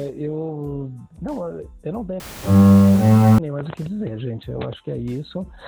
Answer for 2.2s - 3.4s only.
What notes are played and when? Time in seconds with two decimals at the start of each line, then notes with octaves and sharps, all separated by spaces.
2.44 G2
2.98 A2